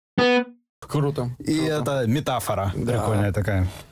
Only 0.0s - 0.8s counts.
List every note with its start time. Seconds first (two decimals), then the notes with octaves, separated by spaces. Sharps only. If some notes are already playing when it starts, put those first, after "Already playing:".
0.19 B3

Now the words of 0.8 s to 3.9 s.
Круто. И круто. это метафора Да. прикольная такая.